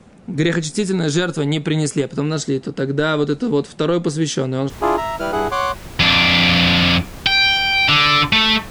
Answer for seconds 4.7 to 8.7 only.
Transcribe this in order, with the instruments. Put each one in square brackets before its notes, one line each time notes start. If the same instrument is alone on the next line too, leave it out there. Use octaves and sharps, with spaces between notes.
[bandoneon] D4 E4 F4 G#4
E5 A#5
G3 E4 B4 F6
G2 E4 G#4 F#5
C#5 F#5 C6 D6
[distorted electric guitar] F2 D4
G5
D3
A3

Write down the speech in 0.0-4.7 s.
грехочистительная жертва не принесли, а потом нашли, то тогда вот это вот второй посвященный, он